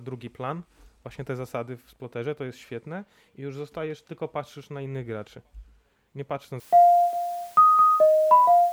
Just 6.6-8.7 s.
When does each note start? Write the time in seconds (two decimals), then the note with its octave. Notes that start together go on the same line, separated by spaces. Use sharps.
6.73 F5
7.13 F5
7.57 D#6
7.79 D#6
8.00 D#5
8.31 B5
8.47 F5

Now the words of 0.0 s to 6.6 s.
drugi plan, właśnie te zasady w sploterze, to jest świetne i już zostajesz, tylko patrzysz na innych graczy. Nie patrzysz na